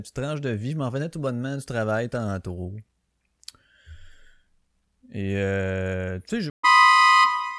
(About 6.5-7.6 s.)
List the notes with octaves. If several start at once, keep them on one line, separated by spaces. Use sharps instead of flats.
B5 C6 D#6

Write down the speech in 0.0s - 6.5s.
petite tranche de vie, je m'en venais tout bonnement du travail tantôt. Et euh, tu sais,